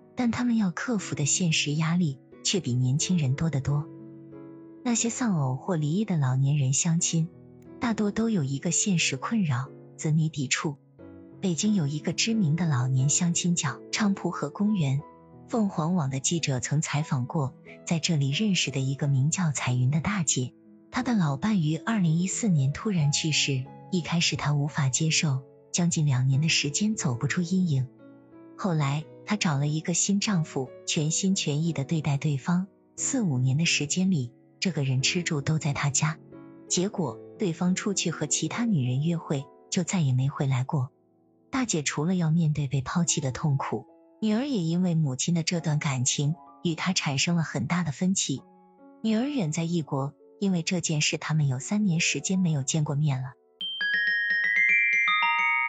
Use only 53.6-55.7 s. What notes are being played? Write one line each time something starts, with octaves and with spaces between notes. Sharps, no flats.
G7
G#6
A#6
A#6
A#6
B6
C7
D7
C7
D#6
A#5
C#7